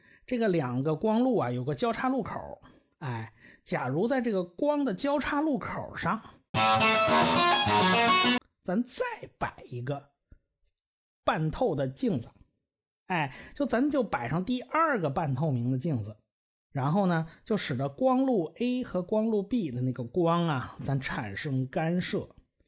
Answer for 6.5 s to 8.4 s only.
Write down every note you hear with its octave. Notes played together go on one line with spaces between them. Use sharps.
A2
A3
E5
D#2
E2
F4
G#5
G#2
F#3
A#3
F#4
B3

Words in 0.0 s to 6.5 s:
这个两个光路啊有个交叉路口，哎，假如在这个光的交叉路口上，